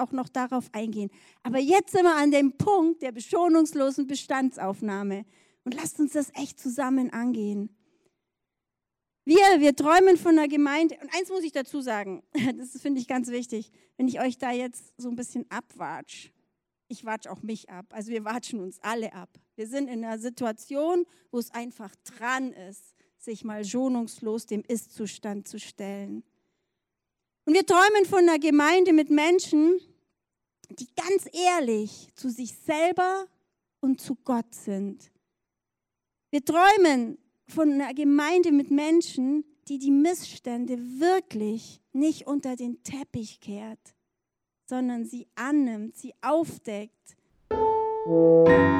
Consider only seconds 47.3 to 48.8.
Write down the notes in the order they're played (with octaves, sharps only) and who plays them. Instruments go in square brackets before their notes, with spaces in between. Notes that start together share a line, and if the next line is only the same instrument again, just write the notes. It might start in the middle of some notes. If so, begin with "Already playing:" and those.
[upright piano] A4
[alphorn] E3
[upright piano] F#2 A#6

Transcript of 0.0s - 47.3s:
auch noch darauf eingehen. Aber jetzt sind wir an dem Punkt der beschonungslosen Bestandsaufnahme. Und lasst uns das echt zusammen angehen. Wir, wir träumen von einer Gemeinde. Und eins muss ich dazu sagen. Das finde ich ganz wichtig. Wenn ich euch da jetzt so ein bisschen abwatsch. Ich watsch auch mich ab. Also wir watschen uns alle ab. Wir sind in einer Situation, wo es einfach dran ist, sich mal schonungslos dem Ist-Zustand zu stellen. Und wir träumen von einer Gemeinde mit Menschen, die ganz ehrlich zu sich selber und zu Gott sind. Wir träumen von einer Gemeinde mit Menschen, die die Missstände wirklich nicht unter den Teppich kehrt, sondern sie annimmt, sie aufdeckt